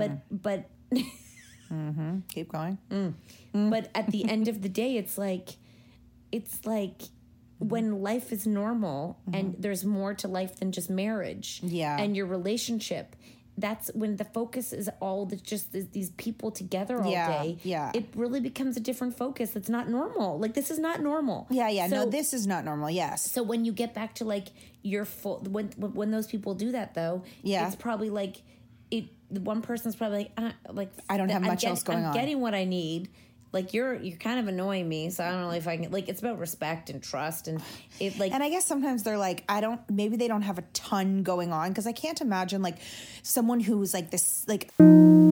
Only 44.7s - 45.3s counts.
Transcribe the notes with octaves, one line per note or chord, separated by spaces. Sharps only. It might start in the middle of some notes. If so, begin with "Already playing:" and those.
F3 D#4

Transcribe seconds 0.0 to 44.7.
But but mm-hmm. Keep going. Mm. but at the end of the day it's like it's like when mm-hmm. life is normal and there's more to life than just marriage Yeah. and your relationship that's when the focus is all the just these people together all Yeah, day yeah. it really becomes a different focus that's not normal like this is not normal Yeah, yeah. So- no, this is not normal. Yes. so when you get back to like your full when when those people do that though, Yeah. it's probably like it. The one person's probably like, uh, like I don't have I'm much else going I'm on. getting what I need. Like you're you're kind of annoying me, so I don't know if I can. Like it's about respect and trust, and it like And I guess sometimes they're like, I don't, maybe they don't have a ton going on because I can't imagine like someone who's like this, like